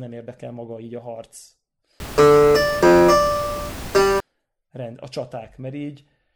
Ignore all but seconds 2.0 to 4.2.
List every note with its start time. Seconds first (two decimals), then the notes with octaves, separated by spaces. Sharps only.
2.18 D3
2.55 D5
2.83 F2
3.09 D5
3.95 G3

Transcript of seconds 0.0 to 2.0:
nem érdekel maga így a harc